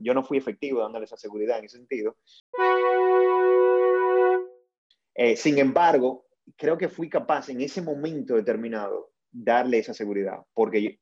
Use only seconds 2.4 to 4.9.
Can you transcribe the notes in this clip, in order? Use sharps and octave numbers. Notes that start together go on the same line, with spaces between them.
F#4 B4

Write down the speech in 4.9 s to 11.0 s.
Eh, sin embargo, creo que fui capaz en ese momento determinado darle esa seguridad, porque